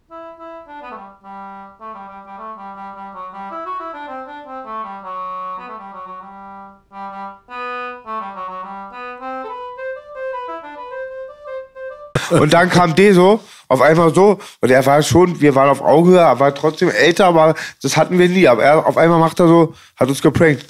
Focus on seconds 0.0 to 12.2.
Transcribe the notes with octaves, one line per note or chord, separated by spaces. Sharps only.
E4
E4
D4
B3
A3
G3
G3
A3
G3
G3
G3
A3
G3
G3
G3
F#3
G3
E4
F#4
E4
D4
C4
D4
C4
A3
G3
F#3
B3
A3
G3
F#3
F#3
G3
G3
G3
B3
A3
G3
F#3
F#3
G3
B3
C4
A4
B4
C5
D5
C5
B4
E4
D4
B4
C5
C5
D5
C5
C5
D5